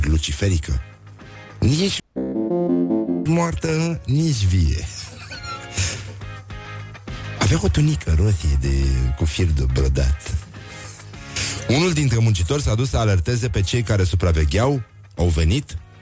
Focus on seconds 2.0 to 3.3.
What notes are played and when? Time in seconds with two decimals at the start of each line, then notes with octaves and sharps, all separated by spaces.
2.16 C2
2.34 A2
2.50 F3
2.68 F2
2.89 A2
3.07 F2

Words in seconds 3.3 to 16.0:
moartă, nici vie. Avea o tunică roșie de, cu fir de brodat. Unul dintre muncitori s-a dus să alerteze pe cei care supravegheau, au venit,